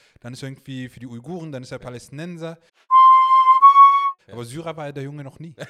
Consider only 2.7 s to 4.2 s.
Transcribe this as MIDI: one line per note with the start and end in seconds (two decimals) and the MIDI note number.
2.90 3.56 84
3.61 4.03 85